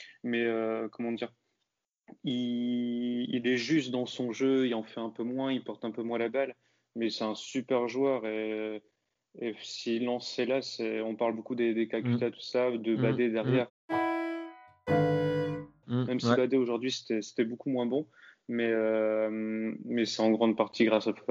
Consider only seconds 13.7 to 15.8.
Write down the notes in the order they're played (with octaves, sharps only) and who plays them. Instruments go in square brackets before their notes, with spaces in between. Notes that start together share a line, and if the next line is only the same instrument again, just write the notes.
[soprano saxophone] E4 [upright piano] D#5 F#5 B5
[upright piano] G#1 D3 F5 [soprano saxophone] B4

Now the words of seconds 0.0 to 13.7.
Mais euh, comment dire, il, il est juste dans son jeu. Il en fait un peu moins. Il porte un peu moins la balle. Mais c'est un super joueur et et s'il lance c'est là, on parle beaucoup des, des Kakuta, tout ça, de Mm, Badé derrière.